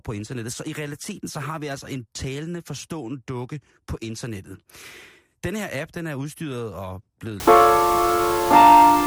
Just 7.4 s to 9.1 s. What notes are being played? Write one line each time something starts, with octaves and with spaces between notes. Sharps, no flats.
F4 A4 C#5 D5
D4 F5 A5 A#5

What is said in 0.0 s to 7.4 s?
på internettet. Så i realiteten så har vi altså en talende, forstående dukke på internettet. Den her app, den er udstyret og blevet